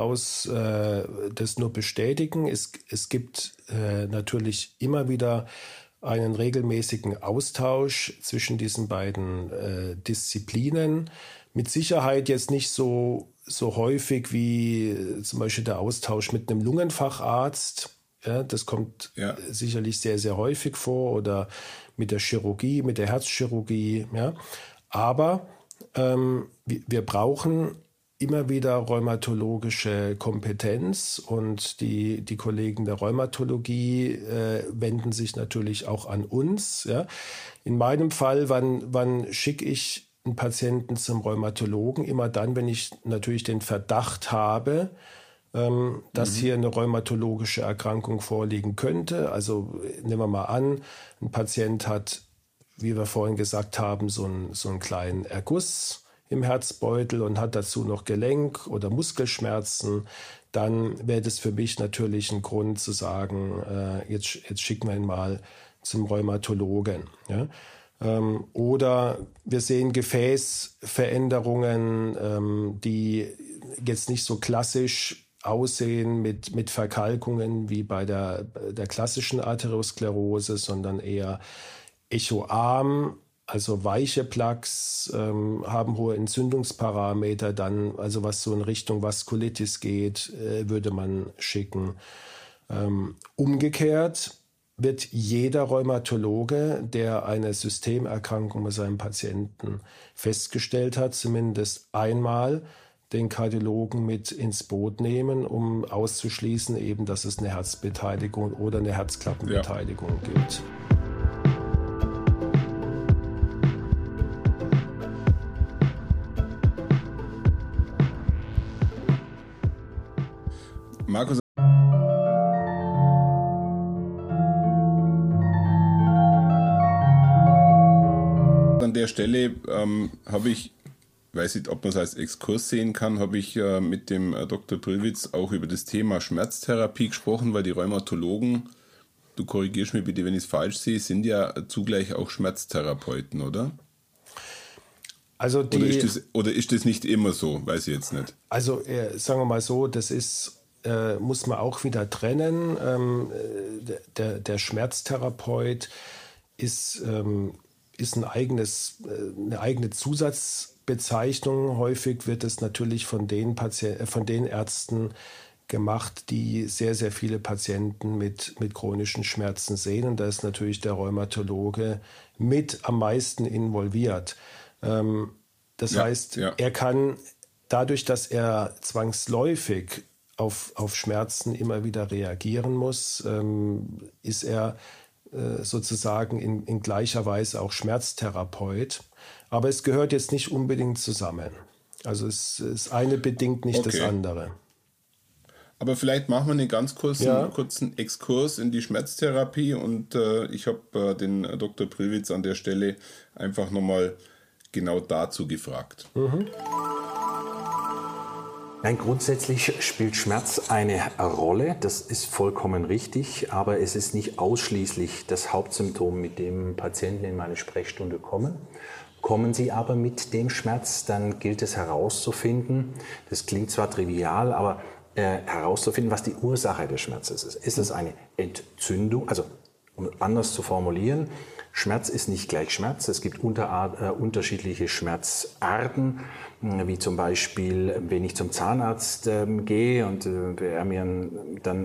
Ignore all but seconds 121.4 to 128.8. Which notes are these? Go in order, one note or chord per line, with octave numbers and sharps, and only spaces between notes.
C#3 E5
F3 D5
E5
A3 F5
A#5
F2
A5
G5
C#3 F5
F3
A3
F2
E5
E3 F5
A3
C#4
G2
A#5
A5
E3 G5
A3 G5
F5
G5
C#4 F5
E5
G2 F5
A#5 C#6
C#3 G5
F5
E3
C#5
A3 C#5
E2
C#3 D5